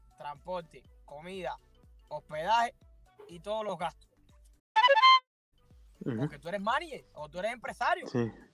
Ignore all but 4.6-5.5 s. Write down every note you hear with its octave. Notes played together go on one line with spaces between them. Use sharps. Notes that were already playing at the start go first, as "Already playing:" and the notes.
A5
B5
C#5
A5
C6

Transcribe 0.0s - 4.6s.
transporte, comida, hospedaje y todos los gastos.